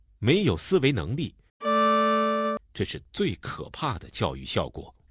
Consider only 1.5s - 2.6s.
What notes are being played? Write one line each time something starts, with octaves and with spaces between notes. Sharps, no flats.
A3 D5